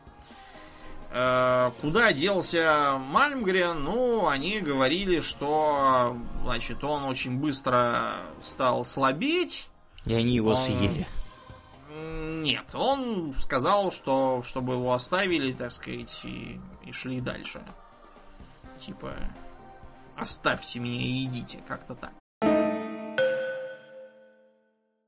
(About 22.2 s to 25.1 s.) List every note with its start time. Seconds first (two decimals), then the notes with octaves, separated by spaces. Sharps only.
22.42 A3 D#4
23.18 C5